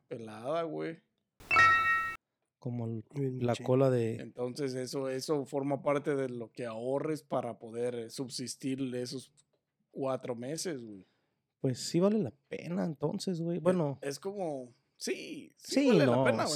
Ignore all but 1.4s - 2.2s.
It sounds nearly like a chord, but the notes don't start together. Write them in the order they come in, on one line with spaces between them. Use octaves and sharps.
E7 C#7 E6 A#6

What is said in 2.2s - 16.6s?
Como el- la cola de. Entonces eso, eso forma parte de lo que ahorres para poder eh, subsistir esos cuatro meses, güey. Pues sí vale la pena entonces, güey. Bueno, Es como, sí, sí, sí, vale la no, pena, güey.